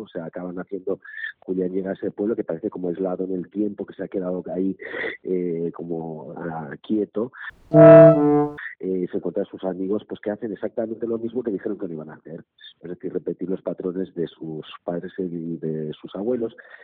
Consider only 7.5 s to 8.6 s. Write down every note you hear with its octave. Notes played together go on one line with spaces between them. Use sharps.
D#3 E5
D3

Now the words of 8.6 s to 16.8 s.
eh, se encuentra a sus amigos pues que hacen exactamente lo mismo que dijeron que no iban a hacer, es decir, repetir los patrones de sus padres y de sus abuelos